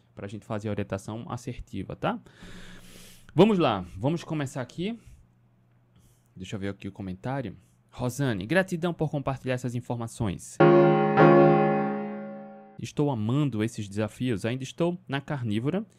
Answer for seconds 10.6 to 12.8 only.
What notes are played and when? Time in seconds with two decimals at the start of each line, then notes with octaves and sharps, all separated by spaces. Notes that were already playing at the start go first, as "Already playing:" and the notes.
Already playing: D#3 G#3 C#4 F4
11.17 D#3 G#3 C#4 F4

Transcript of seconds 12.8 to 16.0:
Estou amando esses desafios. Ainda estou na carnívora.